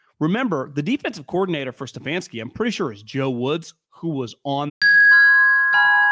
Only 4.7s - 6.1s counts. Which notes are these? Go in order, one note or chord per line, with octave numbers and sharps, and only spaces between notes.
G#6
C6 F6
G#5 B5 F6 G#6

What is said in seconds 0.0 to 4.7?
Remember, the defensive coordinator for Stefanski, I'm pretty sure is Joe Woods, who was on